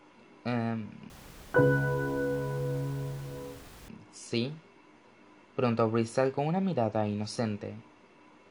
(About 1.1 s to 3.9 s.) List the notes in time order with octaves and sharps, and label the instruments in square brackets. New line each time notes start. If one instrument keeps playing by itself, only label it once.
[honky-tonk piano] C#2 B4 F#6